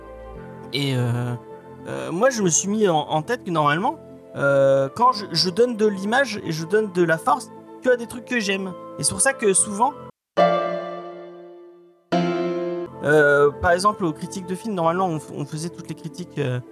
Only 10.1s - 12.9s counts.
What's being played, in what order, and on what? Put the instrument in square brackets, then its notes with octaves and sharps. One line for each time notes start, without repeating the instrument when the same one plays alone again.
[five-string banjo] F3 D5 E5 F5
F3 C4 E4 F4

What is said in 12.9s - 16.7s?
euh, par exemple aux critiques de films, normalement on, faisait toutes les critiques